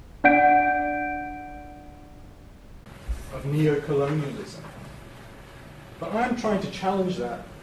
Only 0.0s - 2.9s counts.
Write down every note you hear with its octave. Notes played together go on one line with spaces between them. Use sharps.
D4 D5 F#5 G6 D7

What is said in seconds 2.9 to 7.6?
of neo-colonialism. But I'm trying to challenge that